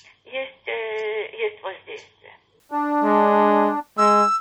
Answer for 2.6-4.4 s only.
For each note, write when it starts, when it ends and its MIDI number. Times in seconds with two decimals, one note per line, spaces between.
2.72 3.79 62
3.04 3.71 56
3.98 4.23 56
3.98 4.36 88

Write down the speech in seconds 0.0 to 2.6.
есть, есть воздействие.